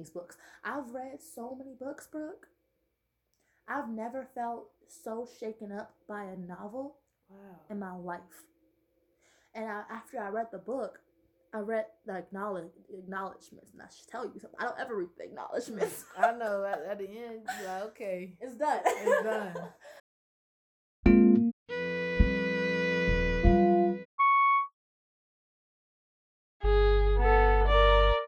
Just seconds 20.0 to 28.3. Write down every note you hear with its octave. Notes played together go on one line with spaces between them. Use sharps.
G#3 A#3 C4 F4
F2 B4
G3 C4
D#1
F#3 G3 F4
C#6
G1 G#4
B3 A4
A#4 D5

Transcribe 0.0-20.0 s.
these books. I've read so many books, Brooke. I've never felt so shaken up by a novel Wow. in my life. And I, after I read the book, I read the acknowledge, acknowledgments, and I should tell you something. I don't ever read the acknowledgments. I know at, at the end, you're like, okay. it's done. It's done.